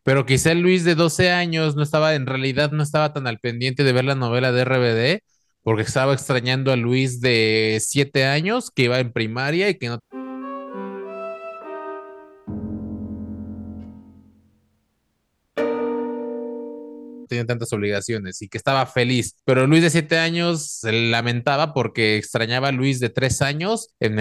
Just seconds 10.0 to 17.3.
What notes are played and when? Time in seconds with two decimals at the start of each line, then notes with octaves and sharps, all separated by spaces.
10.11 C4 G4
10.42 C#5
10.71 G3 B4
11.05 E5
11.63 D#4 G4
12.47 F1 G#2
15.58 B3 D4 A#4 D5